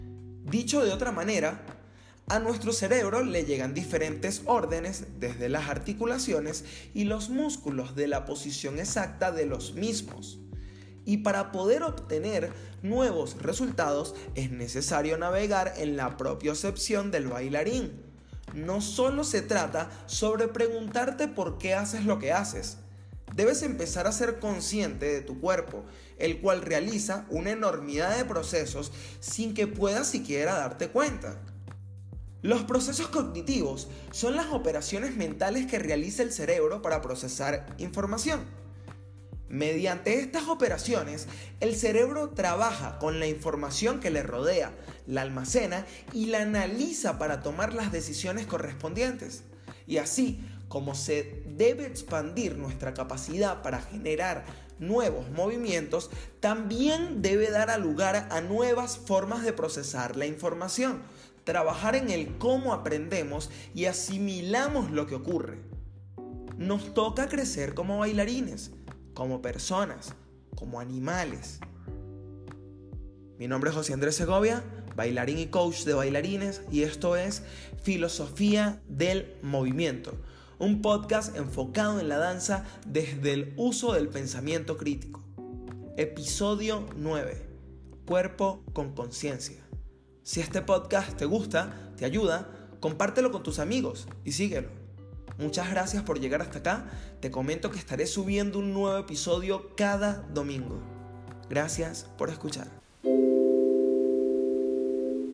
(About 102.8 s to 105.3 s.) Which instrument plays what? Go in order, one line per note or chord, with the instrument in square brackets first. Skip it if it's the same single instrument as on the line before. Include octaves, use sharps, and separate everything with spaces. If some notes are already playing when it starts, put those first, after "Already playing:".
[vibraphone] C4 E4 G4 G#4 C5 E5